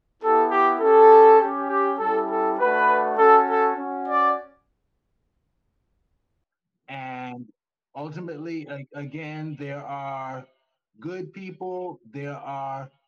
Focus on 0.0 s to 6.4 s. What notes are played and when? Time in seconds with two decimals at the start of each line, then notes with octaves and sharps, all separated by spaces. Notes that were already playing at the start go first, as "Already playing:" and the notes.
0.21 B3 E4 G4 A4
0.50 G4
0.80 C#4 G4 A4
1.40 C#4 G4
1.69 G4
1.99 G3 C#4 E4 G4 A4
2.29 A4
2.58 A3 D4 F#4 B4
3.17 C#4 F#4 A4
3.48 A4
3.76 C#4 F#4
4.07 D5